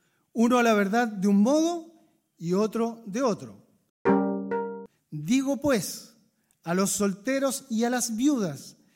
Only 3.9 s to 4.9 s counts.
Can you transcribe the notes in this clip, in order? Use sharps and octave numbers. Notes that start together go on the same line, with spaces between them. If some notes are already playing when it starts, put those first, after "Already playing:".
G3 C#4 G4 A#4
A#4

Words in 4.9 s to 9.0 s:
Digo pues a los solteros y a las viudas